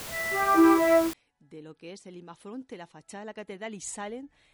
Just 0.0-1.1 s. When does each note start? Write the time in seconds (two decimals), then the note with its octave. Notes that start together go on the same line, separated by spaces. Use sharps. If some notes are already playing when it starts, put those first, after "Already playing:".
0.09 E5
0.32 G4
0.55 E4
0.78 E5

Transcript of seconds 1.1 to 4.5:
de lo que es el imafronte, la fachada de la catedral y salen